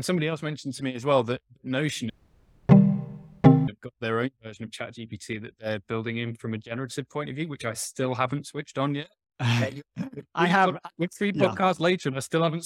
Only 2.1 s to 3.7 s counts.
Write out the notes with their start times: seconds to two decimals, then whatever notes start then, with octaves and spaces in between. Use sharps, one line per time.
2.69 C3 D#3 G3
3.44 C3 D#3 C4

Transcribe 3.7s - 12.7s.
have got their own version of ChatGPT that they're building in from a generative point of view, which I still haven't switched on yet. I have with three yeah. podcasts later, and I still haven't